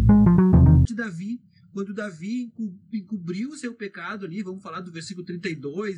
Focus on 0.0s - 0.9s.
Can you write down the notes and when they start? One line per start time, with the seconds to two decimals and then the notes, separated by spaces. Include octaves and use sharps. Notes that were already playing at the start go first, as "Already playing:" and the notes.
Already playing: A#1 A2
0.09 G#3
0.26 F3
0.38 F#3
0.53 E1 E2 C3 F3
0.66 D#3